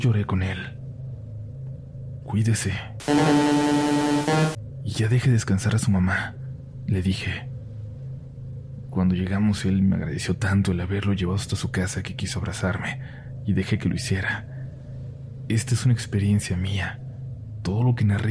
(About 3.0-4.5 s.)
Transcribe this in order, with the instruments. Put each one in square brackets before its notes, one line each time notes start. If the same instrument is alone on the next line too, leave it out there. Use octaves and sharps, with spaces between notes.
[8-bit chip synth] D3
D#3
D3
D#3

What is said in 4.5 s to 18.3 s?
y ya deje descansar a su mamá, le dije. Cuando llegamos él me agradeció tanto el haberlo llevado hasta su casa que quiso abrazarme y dejé que lo hiciera. Esta es una experiencia mía. Todo lo que narré